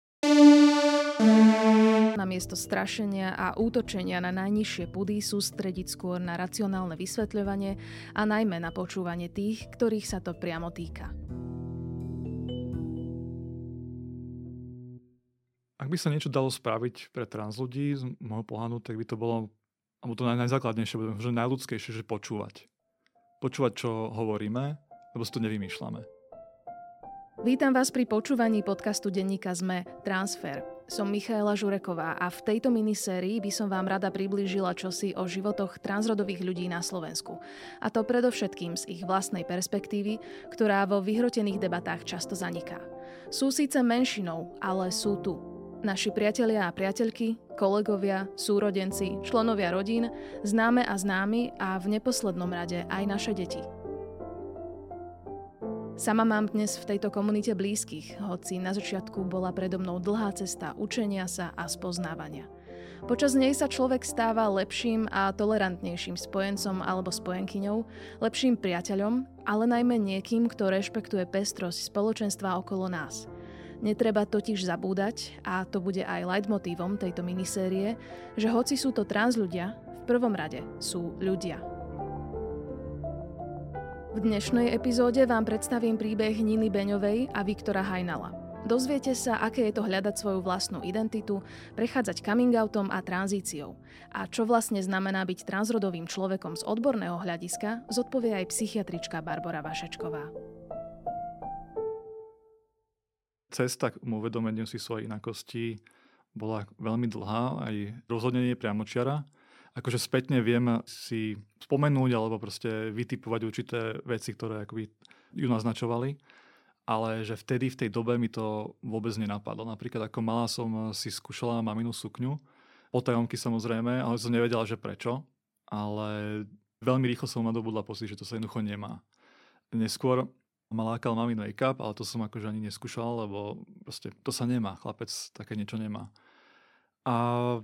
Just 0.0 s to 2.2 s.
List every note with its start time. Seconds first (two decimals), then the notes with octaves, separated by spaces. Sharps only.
0.23 D4
1.20 A3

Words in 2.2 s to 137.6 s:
na miesto strašenia a útočenia na najnižšie pudy sústrediť skôr na racionálne vysvetľovanie a najmä na počúvanie tých, ktorých sa to priamo týka. Ak by sa niečo dalo spraviť pre trans ľudí z môjho pohľadu, tak by to bolo, alebo to najzákladnejšie, že najľudskejšie, že počúvať. Počúvať, čo hovoríme, lebo si to nevymýšľame. Vítam vás pri počúvaní podcastu denníka ZME Transfer. Som Michaela Žureková a v tejto minisérii by som vám rada priblížila čosi o životoch transrodových ľudí na Slovensku. A to predovšetkým z ich vlastnej perspektívy, ktorá vo vyhrotených debatách často zaniká. Sú síce menšinou, ale sú tu Naši priatelia a priateľky, kolegovia, súrodenci, členovia rodín, známe a známi a v neposlednom rade aj naše deti. Sama mám dnes v tejto komunite blízkych, hoci na začiatku bola predo mnou dlhá cesta učenia sa a spoznávania. Počas nej sa človek stáva lepším a tolerantnejším spojencom alebo spojenkyňou, lepším priateľom, ale najmä niekým, kto rešpektuje pestrosť spoločenstva okolo nás– Netreba totiž zabúdať, a to bude aj leitmotívom tejto minisérie, že hoci sú to trans ľudia, v prvom rade sú ľudia. V dnešnej epizóde vám predstavím príbeh Niny Beňovej a Viktora Hajnala. Dozviete sa, aké je to hľadať svoju vlastnú identitu, prechádzať coming outom a tranzíciou. A čo vlastne znamená byť transrodovým človekom z odborného hľadiska, zodpovie aj psychiatrička Barbara Vašečková. Cesta k uvedomeniu si svojej inakosti bola veľmi dlhá, aj rozhodne nie priamočiara. Akože spätne viem si spomenúť alebo proste vytipovať určité veci, ktoré akoby ju naznačovali. Ale že vtedy, v tej dobe mi to vôbec nenapadlo. Napríklad ako malá som si skúšala maminu sukňu, potajomky samozrejme, ale som nevedela, že prečo. Ale veľmi rýchlo som nadobudla pocit, že to sa jednoducho nemá. Neskôr ma lákal mami make-up, ale to som akože ani neskúšal, lebo proste to sa nemá, chlapec také niečo nemá. A